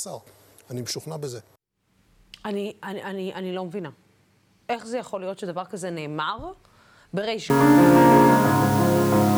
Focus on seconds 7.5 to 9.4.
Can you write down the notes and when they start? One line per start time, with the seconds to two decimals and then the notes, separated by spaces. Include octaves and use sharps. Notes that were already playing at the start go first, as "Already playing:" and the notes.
Already playing: C#3 A#3
7.61 D4
7.78 F3
7.95 A#3
8.12 C#3
8.28 G#3
8.45 G#2
8.62 G#2
8.78 F3
8.95 G#3
9.12 G#2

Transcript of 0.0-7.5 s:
שר. אני משוכנע בזה. אני, אני, אני, אני לא מבינה. איך זה יכול להיות שדבר כזה נאמר בריש